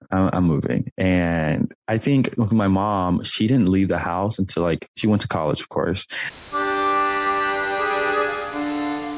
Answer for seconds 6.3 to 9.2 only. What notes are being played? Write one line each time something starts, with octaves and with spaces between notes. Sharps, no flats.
D4 G4 D6
G#4
F5
D3 F5